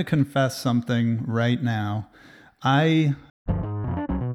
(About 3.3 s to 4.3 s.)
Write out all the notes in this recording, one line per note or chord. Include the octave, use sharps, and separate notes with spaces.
F#1 D2 G2 F3
G#2
F2 B2
D4
C2 F#3 C#4
B2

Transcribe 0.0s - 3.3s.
to confess something right now. I